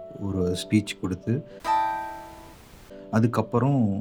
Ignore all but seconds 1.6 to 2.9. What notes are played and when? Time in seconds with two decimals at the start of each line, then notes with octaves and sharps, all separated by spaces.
1.64 E4 D#5 G5 A5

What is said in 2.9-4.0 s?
அதுக்கப்புறம்